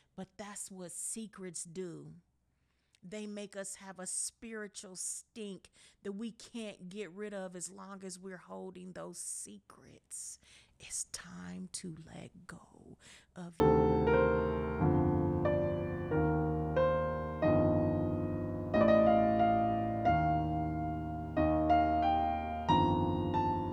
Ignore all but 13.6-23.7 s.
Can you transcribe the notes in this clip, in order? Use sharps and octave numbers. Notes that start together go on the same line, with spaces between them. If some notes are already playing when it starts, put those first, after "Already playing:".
Already playing: D2 C3 D#3 A4
A#4
C5
G1 F2 D3
D5
D#2 D#3 A#4
C5
G1 F2 D#3 D#5
A1 A2 D#5
D5
D#5
F5
F5
D#2 D#3 F5
D#2 D#3 D#5
F5
G5
G1 F2 D#3 A#5
A5